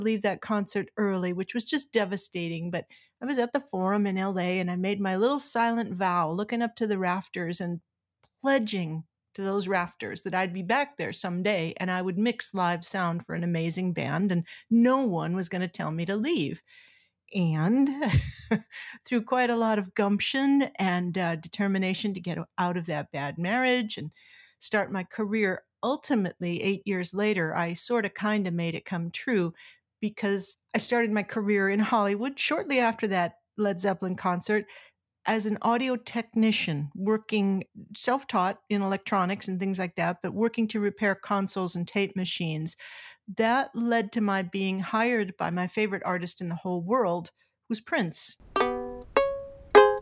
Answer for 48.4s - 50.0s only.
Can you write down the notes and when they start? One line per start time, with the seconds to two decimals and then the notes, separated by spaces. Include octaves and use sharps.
48.56 B3 G4
49.17 C#5
49.75 G#4 C5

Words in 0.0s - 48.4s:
leave that concert early, which was just devastating. But I was at the forum in LA and I made my little silent vow looking up to the rafters and pledging to those rafters that I'd be back there someday and I would mix live sound for an amazing band and no one was going to tell me to leave. And through quite a lot of gumption and uh, determination to get out of that bad marriage and start my career ultimately, eight years later, I sort of kind of made it come true because I started my career in Hollywood shortly after that Led Zeppelin concert as an audio technician working self-taught in electronics and things like that, but working to repair consoles and tape machines. That led to my being hired by my favorite artist in the whole world, who's Prince.